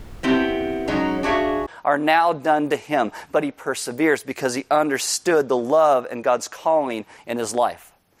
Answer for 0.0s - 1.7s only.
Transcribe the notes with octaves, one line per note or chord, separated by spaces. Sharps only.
B3 C4 E4 G4
F#3 G#3 C#4 D#4 G#4
D4 F#4 G#4 E5 F5